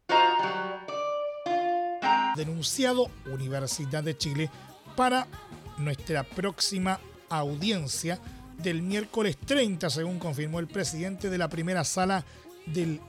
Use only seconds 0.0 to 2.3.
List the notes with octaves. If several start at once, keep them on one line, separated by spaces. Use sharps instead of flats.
F4 F#4 C5 D#5 A#5
F#3 G3
D5
F4
G#3 C4 G5 A#5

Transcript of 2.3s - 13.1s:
denunciado Universidad de Chile para nuestra próxima audiencia del miércoles 30, según confirmó el presidente de la primera sala del